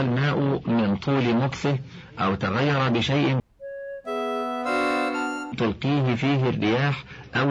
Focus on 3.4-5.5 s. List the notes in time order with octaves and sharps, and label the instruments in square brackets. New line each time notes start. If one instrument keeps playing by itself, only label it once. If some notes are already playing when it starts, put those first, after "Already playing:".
[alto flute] C#5
[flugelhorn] B3 [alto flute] G#4 [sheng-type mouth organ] E5
[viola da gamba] D4 F#4 [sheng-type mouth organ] C5 F5 E6 [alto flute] D5
[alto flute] A5 [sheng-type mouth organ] F6